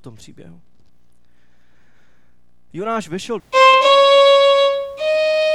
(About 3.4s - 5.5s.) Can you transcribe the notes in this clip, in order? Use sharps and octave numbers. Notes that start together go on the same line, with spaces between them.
C5
C#5
D#5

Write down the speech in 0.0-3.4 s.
v tom příběhu? Jonáš vešel